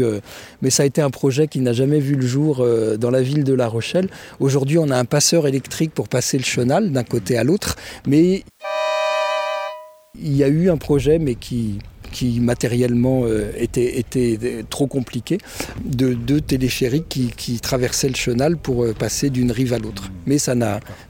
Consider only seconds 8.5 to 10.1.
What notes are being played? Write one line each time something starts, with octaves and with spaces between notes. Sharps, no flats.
D5 D#5 G5 B5